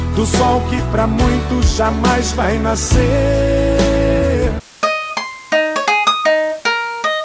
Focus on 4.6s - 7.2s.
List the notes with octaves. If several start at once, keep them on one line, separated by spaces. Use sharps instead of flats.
D#5
C6
D#4
C#5
G#4
D#6
D#4
A#4
D#5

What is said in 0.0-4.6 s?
do sol que para muitos jamais vai nascer.